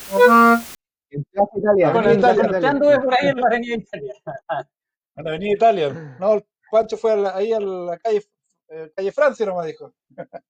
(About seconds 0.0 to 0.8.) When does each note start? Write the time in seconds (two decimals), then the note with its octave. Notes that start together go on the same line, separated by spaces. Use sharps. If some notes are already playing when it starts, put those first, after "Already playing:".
0.11 G3
0.18 B4
0.26 A#3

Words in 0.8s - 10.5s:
En Plaza Italia. en usted anduvo por ahí en la avenida Italia. en la avenida Italia. No, el Pancho fue a la- ahí a la calle, eh, calle Francia, nomás dijo.